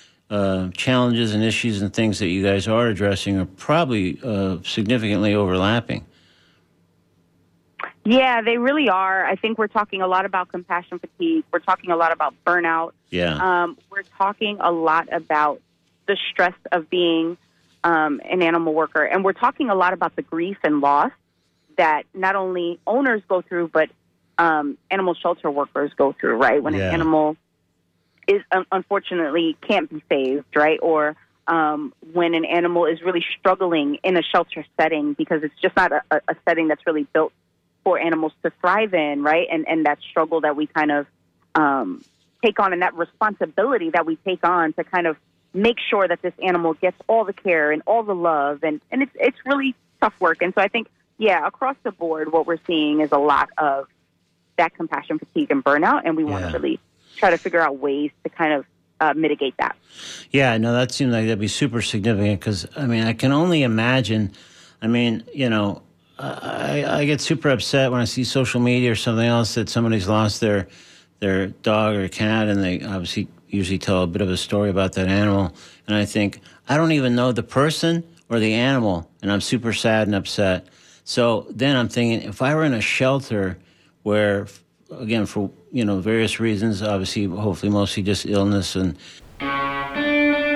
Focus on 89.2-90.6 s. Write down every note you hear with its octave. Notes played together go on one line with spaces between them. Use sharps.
C#3
D4
D4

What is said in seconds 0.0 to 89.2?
uh, challenges and issues and things that you guys are addressing are probably uh, significantly overlapping. Yeah, they really are. I think we're talking a lot about compassion fatigue. We're talking a lot about burnout. Yeah. Um, we're talking a lot about the stress of being um, an animal worker, and we're talking a lot about the grief and loss that not only owners go through, but um, animal shelter workers go through. Right when Yeah. an animal is un- unfortunately can't be saved, right, or um, when an animal is really struggling in a shelter setting because it's just not a a setting that's really built for animals to thrive in, right? And and that struggle that we kind of um, take on, and that responsibility that we take on to kind of make sure that this animal gets all the care and all the love, and and it's it's really tough work. And so I think, yeah, across the board, what we're seeing is a lot of that compassion fatigue and burnout, and we want to really try to figure out ways to kind of uh, mitigate that. Yeah, no, that seems like that'd be super significant because I mean, I can only imagine. I mean, you know, I, I get super upset when I see social media or something else that somebody's lost their their dog or cat, and they obviously usually tell a bit of a story about that animal, and I think I don't even know the person or the animal, and I'm super sad and upset. So then I'm thinking, if I were in a shelter where, again, for you know various reasons, obviously, hopefully, mostly just illness and